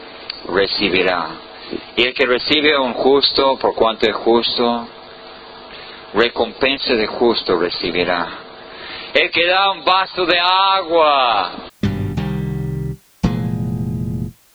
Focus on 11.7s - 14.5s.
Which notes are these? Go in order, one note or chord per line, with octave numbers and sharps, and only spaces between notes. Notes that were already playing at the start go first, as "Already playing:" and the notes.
G#1 G2 B2 G3
C2 D#3 G3
F1 A#2 E3 G#3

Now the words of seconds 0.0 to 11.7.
recibirá. Y el que recibe un justo, por cuanto es justo, recompensa de justo recibirá. El que da un vaso de agua